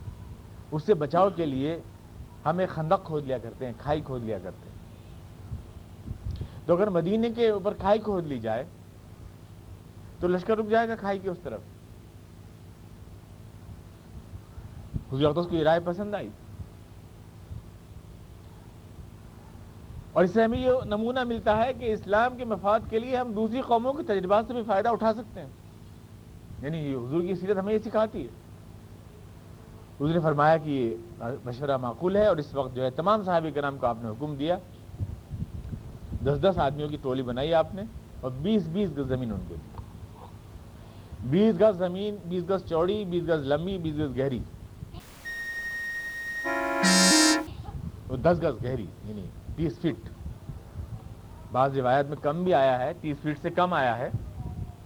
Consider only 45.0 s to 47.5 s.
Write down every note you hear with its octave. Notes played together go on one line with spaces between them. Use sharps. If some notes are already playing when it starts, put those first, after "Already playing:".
A#6
C#4 E4 F4
F#3 C4 A4 A#4
D#4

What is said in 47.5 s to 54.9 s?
اور دس گز گہری یعنی تیس فٹ۔ بعض روایت میں کم بھی آیا ہے، تیس فٹ سے کم آیا ہے،